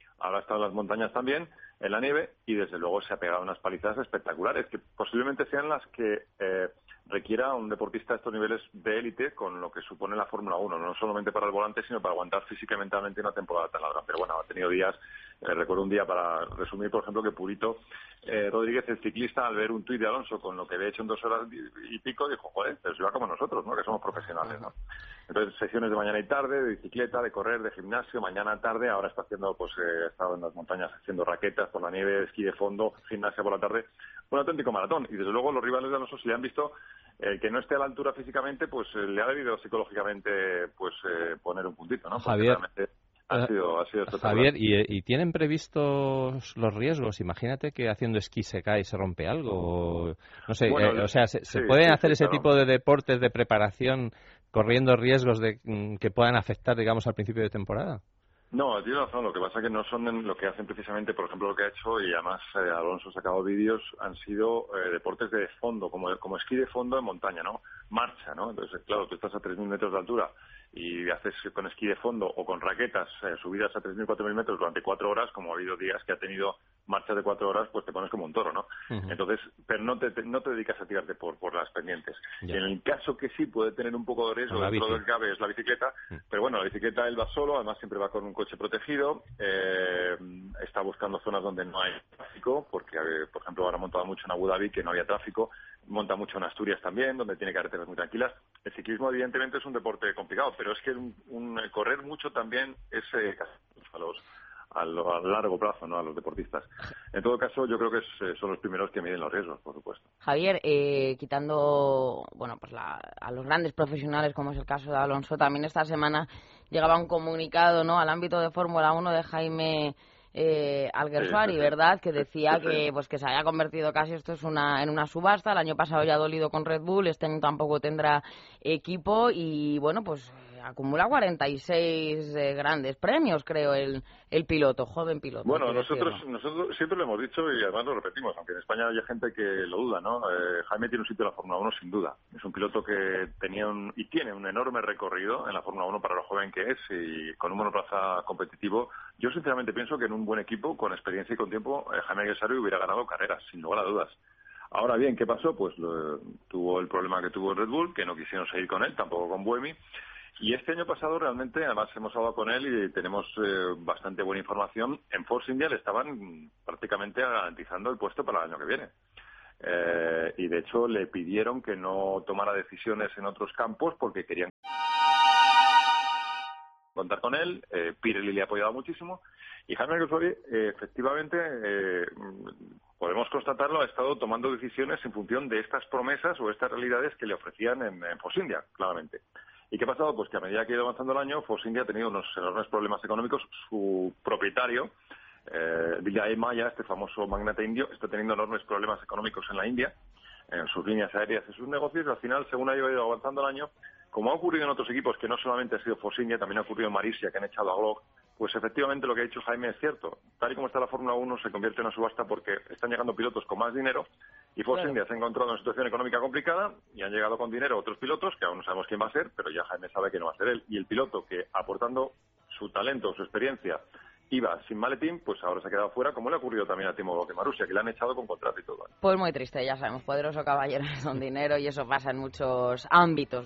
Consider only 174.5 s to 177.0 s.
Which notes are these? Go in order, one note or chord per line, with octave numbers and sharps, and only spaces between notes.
G5 A#5 D#6 F#6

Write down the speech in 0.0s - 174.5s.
ahora estado en las montañas también, en la nieve, y desde luego se ha pegado unas palizadas espectaculares, que posiblemente sean las que eh, requiera un deportista a estos niveles de élite con lo que supone la Fórmula 1, no solamente para el volante, sino para aguantar física y mentalmente una temporada tan larga. Pero bueno, ha tenido días, eh, recuerdo un día para resumir, por ejemplo, que Purito eh, Rodríguez, el ciclista, al ver un tuit de Alonso con lo que había hecho en dos horas y, pico, dijo, joder, pero se va como nosotros, ¿no? Que somos profesionales, ¿no? Entonces, sesiones de mañana y tarde, de bicicleta, de correr, de gimnasio, mañana tarde, ahora está haciendo, pues, eh, estado en las montañas haciendo raquetas por la nieve, esquí de fondo, gimnasia por la tarde, un auténtico maratón. Y desde luego los rivales de Alonso, si le han visto el que no esté a la altura físicamente, pues eh, le ha debido psicológicamente pues eh, poner un puntito, ¿no? Javier, ha sido, ha sido Javier, ¿y, tienen previstos los riesgos? Imagínate que haciendo esquí se cae y se rompe algo. No sé, eh, o sea, ¿se, pueden hacer ese tipo de deportes de preparación corriendo riesgos de mm, que puedan afectar, digamos, al principio de temporada? No, tiene razón. Lo que pasa es que no son lo que hacen precisamente, por ejemplo, lo que ha hecho, y además eh, Alonso ha sacado vídeos, han sido eh, deportes de fondo, como, como esquí de fondo en montaña, ¿no? Marcha, ¿no? Entonces, claro, tú estás a 3.000 metros de altura y haces con esquí de fondo o con raquetas eh, subidas a 3.000, 4.000 metros durante cuatro horas, como ha habido días que ha tenido marcha de cuatro horas, pues te pones como un toro, ¿no? Entonces, pero no te, no te dedicas a tirarte por, por las pendientes. Y en el caso que sí puede tener un poco de riesgo dentro del cabe es la bicicleta, pero bueno, la bicicleta él va solo, además siempre va con un coche protegido, eh, está buscando zonas donde no hay tráfico, porque, eh, por ejemplo, ahora ha montado mucho en Abu Dhabi, que no había tráfico, monta mucho en Asturias también, donde tiene carreteras muy tranquilas. El ciclismo, evidentemente, es un deporte complicado, pero es que un, correr mucho también es eh, a los a, largo plazo, ¿no? A los deportistas. En todo caso, yo creo que eh, son los primeros que miden los riesgos, por supuesto. Javier, eh, quitando, bueno, pues a los grandes profesionales, como es el caso de Alonso, también esta semana llegaba un comunicado, ¿no? Al ámbito de Fórmula 1 de Jaime eh, Alguersuari, ¿verdad? Que decía que pues que se haya convertido casi esto es una en una subasta. El año pasado ya ha dolido con Red Bull, este año tampoco tendrá equipo y bueno, pues acumula 46 eh, grandes premios, creo, el, el piloto, joven piloto. Bueno, nosotros, nosotros siempre lo hemos dicho y además lo repetimos, aunque en España hay gente que lo duda, ¿no? Eh, Jaime tiene un sitio en la Fórmula 1 sin duda. Es un piloto que tenía un, y tiene un enorme recorrido en la Fórmula 1 para lo joven que es y con un monoplaza competitivo. Yo sinceramente pienso que en un buen equipo, con experiencia y con tiempo, eh, Jaime Aguisario hubiera ganado carreras, sin lugar a dudas. Ahora bien, ¿qué pasó? Pues tuvo el problema que tuvo Red Bull, que no quisieron seguir con él, tampoco con Buemi. Y este año pasado realmente, además hemos hablado con él y tenemos eh, bastante buena información. En Force India le estaban prácticamente garantizando el puesto para el año que viene. Eh, y de hecho le pidieron que no tomara decisiones en otros campos porque querían